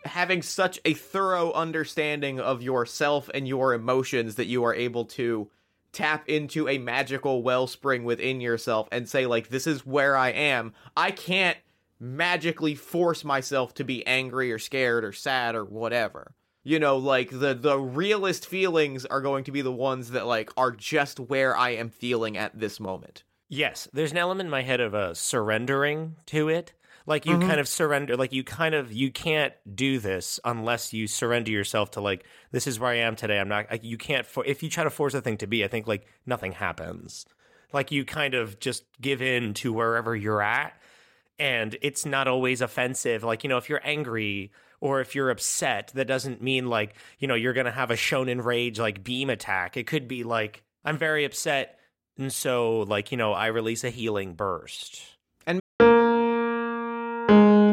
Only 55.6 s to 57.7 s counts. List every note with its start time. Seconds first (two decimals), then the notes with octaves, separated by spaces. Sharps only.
55.80 A#3
57.29 G#3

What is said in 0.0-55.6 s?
having such a thorough understanding of yourself and your emotions that you are able to tap into a magical wellspring within yourself and say like this is where I am. I can't magically force myself to be angry or scared or sad or whatever. You know, like the the realest feelings are going to be the ones that like are just where I am feeling at this moment. Yes, there's an element in my head of uh, surrendering to it. Like you mm-hmm. kind of surrender, like you kind of you can't do this unless you surrender yourself to like this is where I am today. I'm not. Like, you can't. For, if you try to force a thing to be, I think like nothing happens. Like you kind of just give in to wherever you're at, and it's not always offensive. Like you know, if you're angry or if you're upset, that doesn't mean like you know you're gonna have a shonen rage like beam attack. It could be like I'm very upset, and so like you know I release a healing burst. And